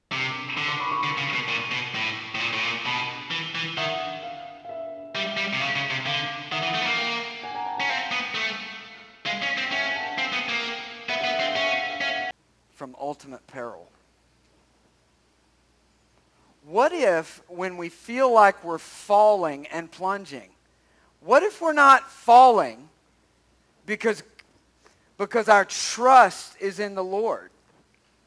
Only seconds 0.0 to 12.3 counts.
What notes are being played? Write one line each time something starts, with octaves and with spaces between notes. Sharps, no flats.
C3 D6 E6
D3 D6 E6
C6 D6
B5 C#6
B5 C#6
D3
C#3
B2
A#2
B2
A2
A2
A#2
A2
A#2
B2 A5 B5
E3
E3
D#3 E5 F#5
F5
F5
E5
G3 E5
G3
C3
C#3 F5
C#3
C3
D3 F5
D#3 E5 F#5
E3
A3
B3
A#3
F5 G5
F#5 G#5
G#5 A#5
G5 A5
C#4 F#5 G#5
C4 F5
B3
A3
G#3 F5
C#4
C4
G5
C#4 E5 F#5
F#5 G#5
G5 A5
C4 F5 G5
B3
A#3
B3 E5 F#5
E5 F#5
B3
E5
C4
F5
C#4 E5 F#5
F5
E5
F5
C#4 E5 F#5